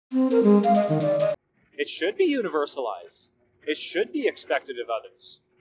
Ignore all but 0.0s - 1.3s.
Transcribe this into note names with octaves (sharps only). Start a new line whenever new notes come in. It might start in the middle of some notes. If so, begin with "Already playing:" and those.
C4
A#4
G#3
F5
D#5
D#3
D5
D#5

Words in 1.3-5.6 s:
It should be universalized. It should be expected of others